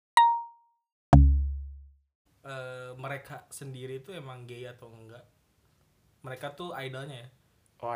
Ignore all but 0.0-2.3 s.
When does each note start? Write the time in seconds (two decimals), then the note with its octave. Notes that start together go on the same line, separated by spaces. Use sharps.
0.17 A#5
1.13 C#2